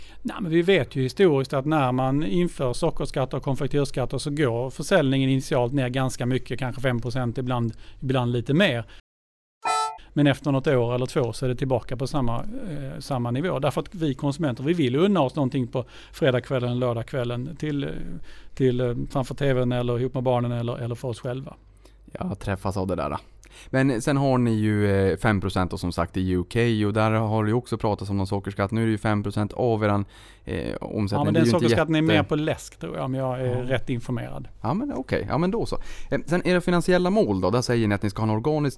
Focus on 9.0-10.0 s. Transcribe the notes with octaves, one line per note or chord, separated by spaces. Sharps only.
A4 F5 F#5 A5 E6